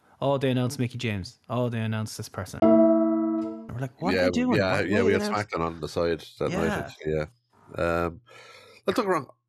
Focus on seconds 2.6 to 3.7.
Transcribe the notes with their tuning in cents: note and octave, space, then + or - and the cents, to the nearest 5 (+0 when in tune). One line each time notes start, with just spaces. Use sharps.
A3 +45 E4 -25 E5 +0